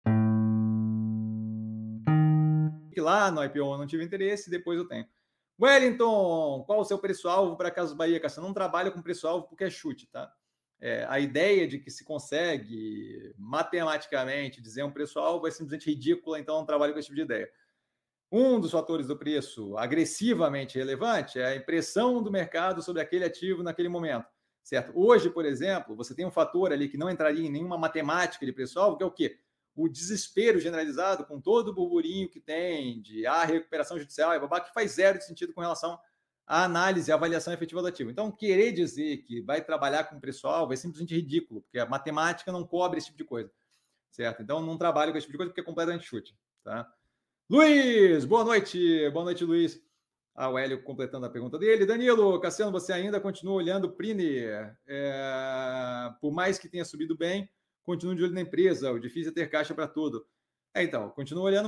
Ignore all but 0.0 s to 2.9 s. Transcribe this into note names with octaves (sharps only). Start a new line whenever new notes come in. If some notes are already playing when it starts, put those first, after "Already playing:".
A2
D#3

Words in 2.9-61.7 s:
que lá no IPO eu não tive interesse e depois eu tenho. Wellington, qual o seu preço-alvo para Casas Bahia? Você não trabalha com preço-alvo porque é chute, tá? É, a ideia de que se consegue matematicamente dizer um preço-alvo é simplesmente ridícula, então não trabalho com esse tipo de ideia. Um dos fatores do preço agressivamente relevante é a impressão do mercado sobre aquele ativo naquele momento, certo? Hoje, por exemplo, você tem um fator ali que não entraria em nenhuma matemática de preço-alvo, que é o quê? o desespero generalizado com todo o burburinho que tem de ah, recuperação judicial e babá, que faz zero de sentido com relação à análise e avaliação efetiva do ativo. Então, querer dizer que vai trabalhar com preço-alvo é simplesmente ridículo, porque a matemática não cobre esse tipo de coisa, certo? Então, não trabalho com esse tipo de coisa porque é completamente chute, tá? Luiz, boa noite, boa noite, Luiz. Ah, o Hélio completando a pergunta dele. Danilo, Cassiano, você ainda continua olhando o Prine, é, por mais que tenha subido bem, continuo de olho na empresa, o difícil é ter caixa para tudo. É, então, continuo olhando,